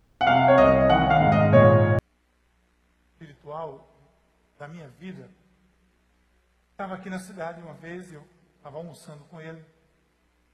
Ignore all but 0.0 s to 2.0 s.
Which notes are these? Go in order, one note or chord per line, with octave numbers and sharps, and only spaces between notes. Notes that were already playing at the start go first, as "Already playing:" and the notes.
F#5
C3 F5
C#5
C2 D#5
D#3 F#5
F5
G#2
D#5
A#2 C#5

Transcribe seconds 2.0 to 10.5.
espiritual da minha vida estava aqui na cidade uma vez, eu estava almoçando com ele.